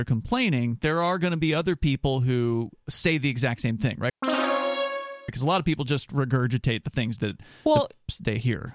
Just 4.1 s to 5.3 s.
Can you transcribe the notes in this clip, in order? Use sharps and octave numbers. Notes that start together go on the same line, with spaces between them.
C4
D#4
C#4
F4
C#5